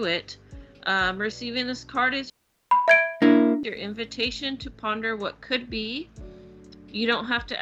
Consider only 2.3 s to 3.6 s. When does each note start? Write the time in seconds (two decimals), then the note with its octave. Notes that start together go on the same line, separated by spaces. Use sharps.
2.71 B5
2.88 E5 G#6 D7
3.22 A#3 D4 E4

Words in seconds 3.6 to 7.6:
your invitation to ponder what could be. You don't have to